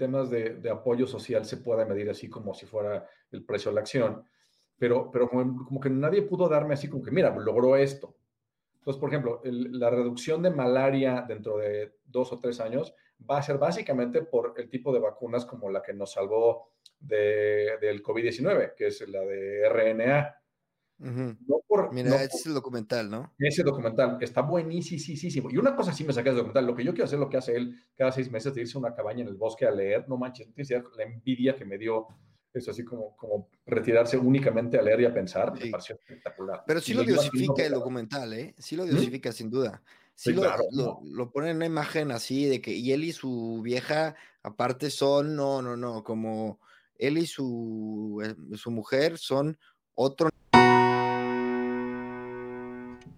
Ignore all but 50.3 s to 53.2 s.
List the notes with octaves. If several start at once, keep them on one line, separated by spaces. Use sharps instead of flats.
B2 F#4 A#5 B5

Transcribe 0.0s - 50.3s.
temas de, de, apoyo social se puede medir así como si fuera el precio de la acción, pero, pero como, que nadie pudo darme así como que, mira, logró esto. Entonces, por ejemplo, la reducción de malaria dentro de dos o tres años va a ser básicamente por el tipo de vacunas como la que nos salvó de, del COVID-19, que es la de RNA. no por, Mira, ese es el documental, ¿no? Ese documental está buenísimo. Y una cosa sí me saqué del documental. Lo que yo quiero hacer, lo que hace él cada seis meses de irse a una cabaña en el bosque a leer, no manches, la envidia que me dio es así como, como retirarse únicamente a leer y a pensar, me pareció espectacular. Pero sí lo diosifica el documental, ¿eh? Sí lo ¿Mm? diosifica, sin duda. Sí, lo, lo, lo, pone en una imagen así de que y él y su vieja, aparte, son, no, no, no, como él y su, eh, su mujer son otro